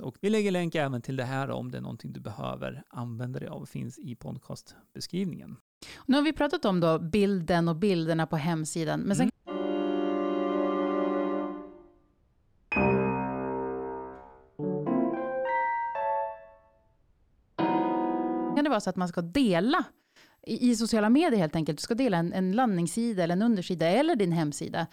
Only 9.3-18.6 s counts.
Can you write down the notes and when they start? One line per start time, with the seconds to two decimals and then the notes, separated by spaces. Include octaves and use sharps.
9.48 F#3 G3 C#4 D4 F4
12.72 C2 D#7
14.59 D3 F#3
14.86 A#3 C4 E4 F4
15.14 C5 G5
15.45 A#5 G6 B6
15.95 C#5 E5 A5
17.59 F3 F#3 G#3 B3 D#4 E4